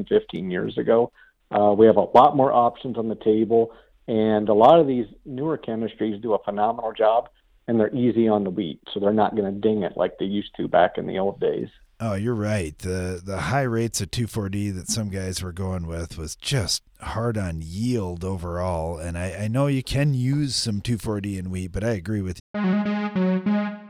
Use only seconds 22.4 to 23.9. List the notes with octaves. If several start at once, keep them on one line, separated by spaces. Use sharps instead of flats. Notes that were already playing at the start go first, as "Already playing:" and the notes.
G#3
F#3
G#3
G#3
F#3
G#3